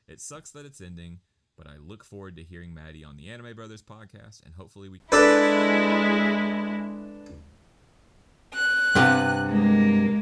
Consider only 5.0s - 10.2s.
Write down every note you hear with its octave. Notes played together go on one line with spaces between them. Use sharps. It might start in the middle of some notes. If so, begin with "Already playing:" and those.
G#3 D4 E4 A4 B4
F#6
G2 C3 B3
G#3 A#3